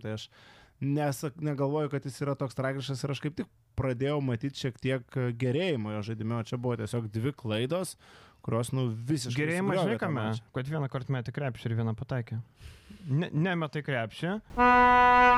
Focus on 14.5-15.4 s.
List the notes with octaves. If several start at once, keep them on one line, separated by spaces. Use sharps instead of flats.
B3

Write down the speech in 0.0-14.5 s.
Tai aš nesak, negalvoju, kad jis yra toks tragiškas ir aš kaip tik pradėjau matyti šiek tiek gerėjimo jo žaidime, o čia buvo tiesiog dvi klaidos, kurios nu visiškai... Gerėjimą sugriovė žinai, tą kame, mačą. kad vieną kartą metė krepšį ir vieną pataikė. Ne, nemetai krepšį